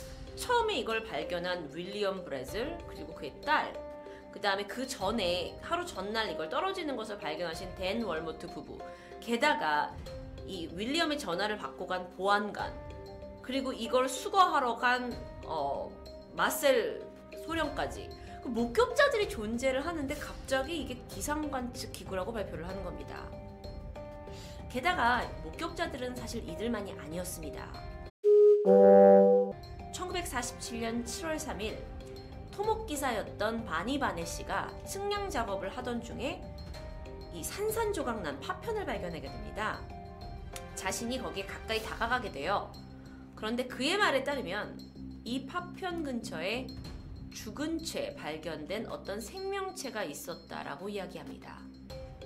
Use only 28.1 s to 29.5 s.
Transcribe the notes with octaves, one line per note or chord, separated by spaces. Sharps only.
G#4
G3 B4